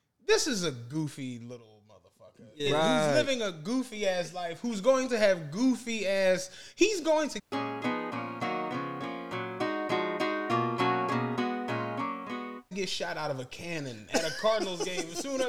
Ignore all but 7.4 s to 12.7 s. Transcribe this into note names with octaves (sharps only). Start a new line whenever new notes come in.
A#2 G#3 C#4 G#4
F3 B3 D#4 G#4
A#2 F3 A#3 C#4
D#3 F#3 A#3 D#4 F#4
C#3 F3 B3
F3 A#3 C#4
A#2 F#3 C#4
G#3 D#4 F#4
F3 G#3 D#4 F#4
G#3 D#4 F#4
B2 A#3 F4
B2 F#3 A#3 C#4 F#4
B2 A#3 C#4 G#4
G#3 B3 F#4
A#2 G#3 C#4 F4
F#3 A#3 C#4
G#3 B3 F#4